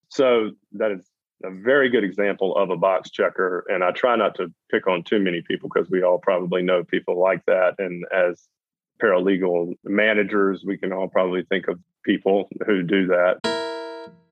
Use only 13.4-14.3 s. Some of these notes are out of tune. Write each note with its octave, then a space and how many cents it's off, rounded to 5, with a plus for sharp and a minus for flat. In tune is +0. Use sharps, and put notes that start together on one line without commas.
E4 +0 A#4 +0